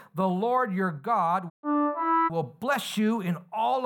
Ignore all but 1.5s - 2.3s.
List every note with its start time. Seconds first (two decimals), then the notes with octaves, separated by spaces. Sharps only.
1.64 D4
1.95 E4